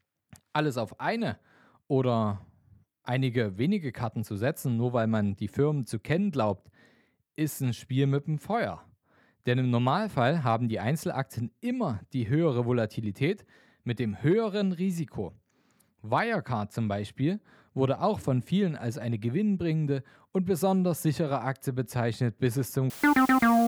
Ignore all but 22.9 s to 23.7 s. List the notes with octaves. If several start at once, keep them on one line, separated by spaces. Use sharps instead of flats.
D4
C4
C4
A#3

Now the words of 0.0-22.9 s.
Alles auf eine oder einige wenige Karten zu setzen, nur weil man die Firmen zu kennen glaubt, ist ein Spiel mit dem Feuer. Denn im Normalfall haben die Einzelaktien immer die höhere Volatilität mit dem höheren Risiko. Wirecard zum Beispiel wurde auch von vielen als eine gewinnbringende und besonders sichere Aktie bezeichnet, bis es zum